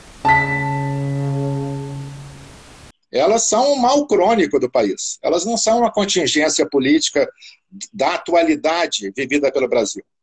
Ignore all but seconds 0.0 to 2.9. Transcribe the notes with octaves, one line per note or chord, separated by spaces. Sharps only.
C#3 A5 B6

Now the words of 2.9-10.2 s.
elas são um mal crônico do país. Elas não são uma contingência política da atualidade vivida pelo Brasil.